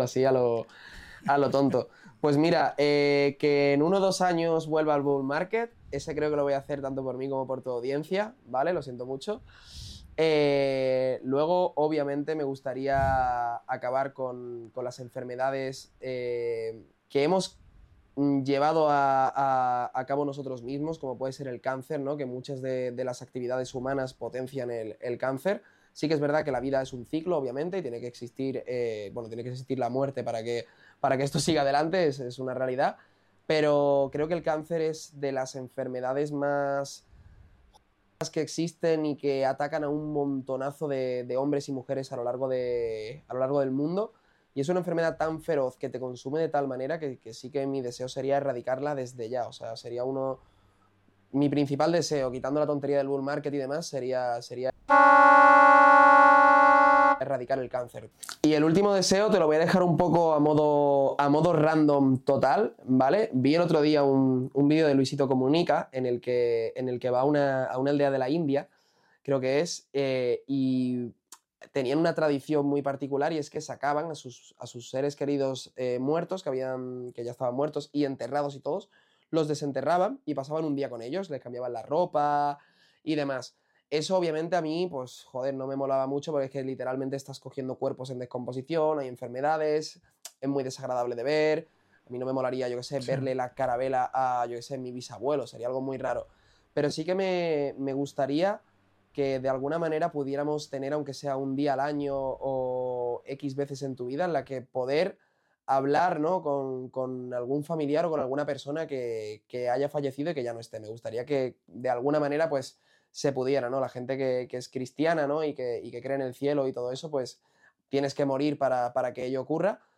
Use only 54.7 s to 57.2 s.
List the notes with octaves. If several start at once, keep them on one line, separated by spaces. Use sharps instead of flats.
C#4 D4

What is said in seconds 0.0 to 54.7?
así a lo, a lo tonto. Pues mira, eh, que en uno o dos años vuelva al bull market, ese creo que lo voy a hacer tanto por mí como por tu audiencia, ¿vale? Lo siento mucho. Eh, luego, obviamente, me gustaría acabar con, con las enfermedades eh, que hemos llevado a, cabo nosotros mismos, como puede ser el cáncer, ¿no? Que muchas de, las actividades humanas potencian el, el cáncer. Sí que es verdad que la vida es un ciclo, obviamente, y tiene que existir, eh, bueno, tiene que existir la muerte para que, para que esto siga adelante, es, es una realidad. Pero creo que el cáncer es de las enfermedades más que existen y que atacan a un montonazo de, hombres y mujeres a lo, largo de, a lo largo del mundo. Y es una enfermedad tan feroz que te consume de tal manera que, que sí que mi deseo sería erradicarla desde ya. O sea, sería uno. Mi principal deseo, quitando la tontería del bull market y demás, sería, sería